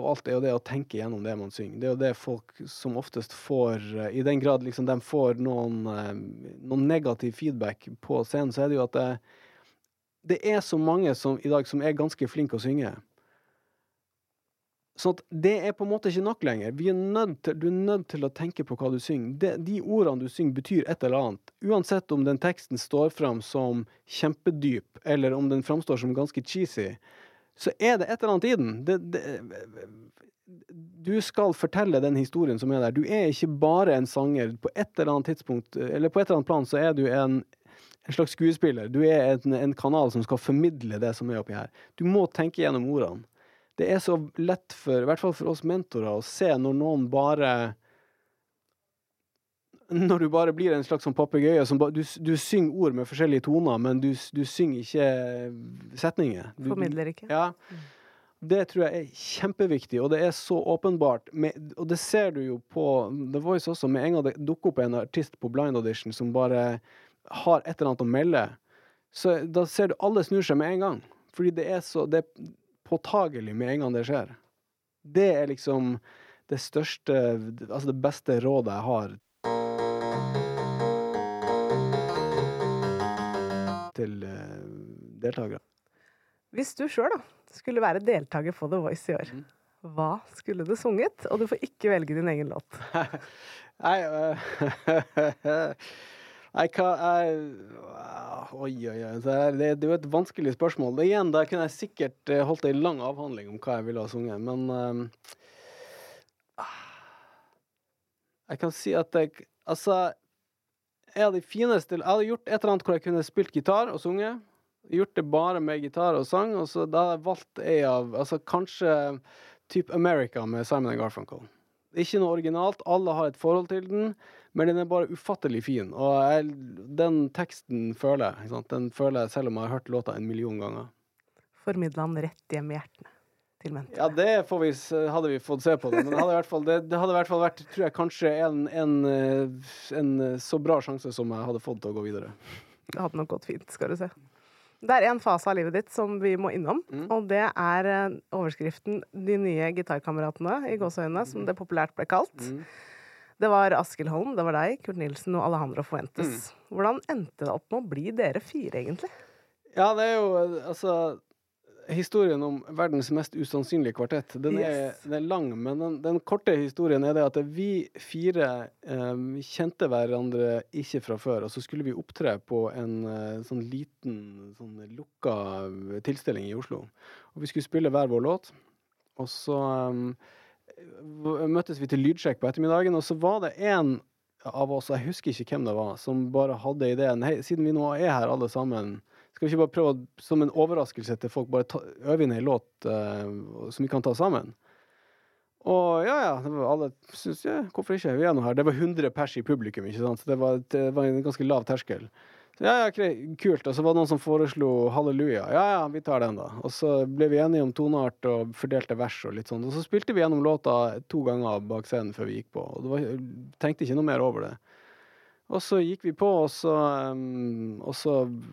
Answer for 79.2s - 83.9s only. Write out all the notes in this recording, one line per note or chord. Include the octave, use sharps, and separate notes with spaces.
A#1 A#2
A#1 A#2
A#2
C2 C3
C#2 C#3
C2 C3
A#1 A#2
G#2
G#2
A#1 A#2
C2 C3
C#2 C#3
F3
D#2 D#3
C3
C#2 C#3
C2 C3
G2 G3
G#2 G#3
G#2 G#3
G2 G3
G2 G3
F3